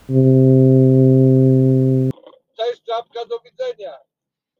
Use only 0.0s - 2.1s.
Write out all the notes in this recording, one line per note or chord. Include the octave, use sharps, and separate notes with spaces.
C3